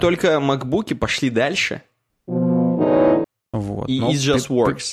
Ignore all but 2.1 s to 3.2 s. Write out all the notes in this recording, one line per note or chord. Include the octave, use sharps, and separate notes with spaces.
B2 F3
E2 A2 D3 E3 F#3 D#4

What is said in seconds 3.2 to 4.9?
Вот. И it just works.